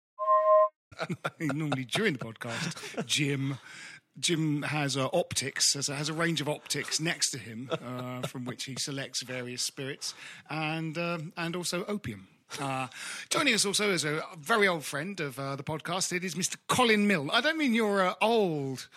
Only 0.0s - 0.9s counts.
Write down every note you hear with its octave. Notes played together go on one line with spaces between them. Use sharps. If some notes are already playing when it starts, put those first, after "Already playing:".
D#5 C6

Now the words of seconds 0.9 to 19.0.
normally during the podcast, Jim. Jim has uh, optics, has a, has a range of optics next to him, uh, from which he selects various spirits and um, and also opium. Uh, joining us also is a very old friend of uh, the podcast. It is Mr. Colin Mill. I don't mean you're uh, old.